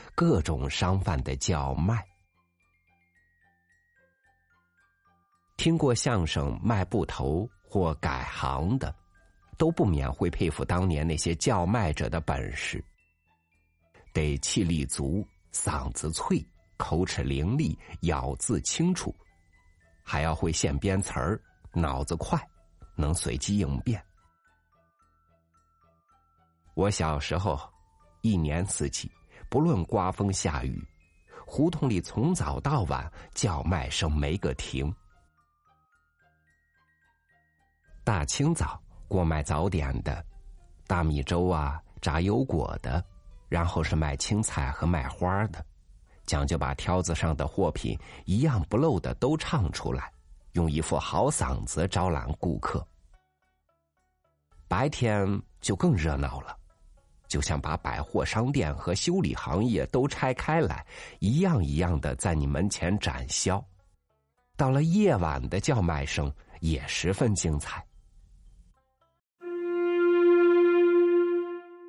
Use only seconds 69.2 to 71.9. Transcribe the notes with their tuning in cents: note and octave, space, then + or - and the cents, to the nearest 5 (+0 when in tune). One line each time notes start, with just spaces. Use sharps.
F4 +0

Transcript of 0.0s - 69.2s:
各种商贩的叫卖。听过相声卖布头或改行的，都不免会佩服当年那些叫卖者的本事，得气力足，嗓子脆。口齿伶俐，咬字清楚，还要会现编词儿，脑子快，能随机应变。我小时候，一年四季，不论刮风下雨，胡同里从早到晚叫卖声没个停。大清早过卖早点的，大米粥啊，炸油果的，然后是卖青菜和卖花的。讲究把挑子上的货品一样不漏的都唱出来，用一副好嗓子招揽顾客。白天就更热闹了，就像把百货商店和修理行业都拆开来，一样一样的在你门前展销。到了夜晚的叫卖声也十分精彩。